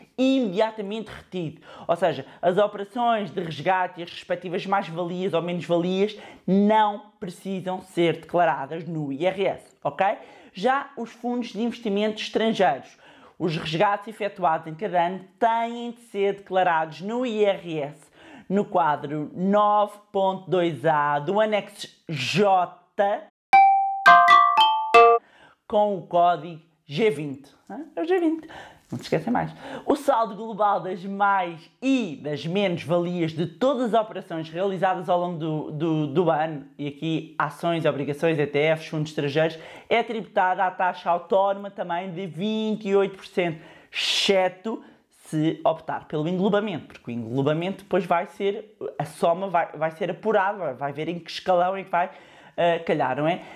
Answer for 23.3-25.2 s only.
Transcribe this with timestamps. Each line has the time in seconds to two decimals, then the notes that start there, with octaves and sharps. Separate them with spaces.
23.53 G5
24.06 F5 C6 D6 D#6 G6
24.28 C#6 D6 B6
24.57 A5 G7
24.94 A#4 F5 D6 E7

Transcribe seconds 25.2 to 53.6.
com o código G20. É o G20. Não se esqueçam mais. O saldo global das mais e das menos valias de todas as operações realizadas ao longo do, do, do ano, e aqui ações, obrigações, ETFs, fundos estrangeiros, é tributado à taxa autónoma também de 28%, exceto se optar pelo englobamento, porque o englobamento depois vai ser, a soma vai, vai ser apurada, vai ver em que escalão é que vai uh, calhar, não é?